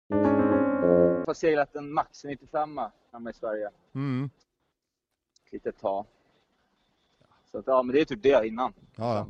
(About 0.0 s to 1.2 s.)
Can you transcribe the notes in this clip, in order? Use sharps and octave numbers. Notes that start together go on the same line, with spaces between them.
G#2 D4
C#4
C4
C#4
F2